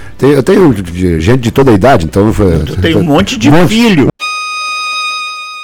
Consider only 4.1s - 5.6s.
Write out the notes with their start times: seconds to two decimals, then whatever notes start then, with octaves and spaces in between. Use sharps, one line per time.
4.20 D#6